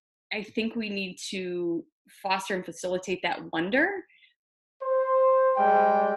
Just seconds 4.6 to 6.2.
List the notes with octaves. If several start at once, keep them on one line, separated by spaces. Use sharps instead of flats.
C5
G3 G#3 G5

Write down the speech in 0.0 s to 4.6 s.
I think we need to foster and facilitate that wonder